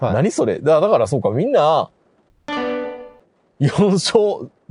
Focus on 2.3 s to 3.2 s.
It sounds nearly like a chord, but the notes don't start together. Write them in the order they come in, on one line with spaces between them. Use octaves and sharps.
D4 D5 B3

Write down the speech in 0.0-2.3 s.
はい何それ？だだからそうか、みんな、